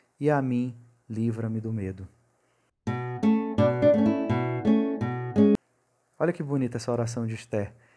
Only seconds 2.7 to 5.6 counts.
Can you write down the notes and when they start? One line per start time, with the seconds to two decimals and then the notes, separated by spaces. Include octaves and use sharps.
2.87 B2
3.23 A3 C#4
3.58 B2 D4
3.82 D4
3.94 A3 C#4
4.06 E4
4.29 B2
4.65 A3 C#4
5.01 B2
5.36 G#3 C#4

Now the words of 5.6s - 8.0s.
Olha que bonita essa oração de Esther.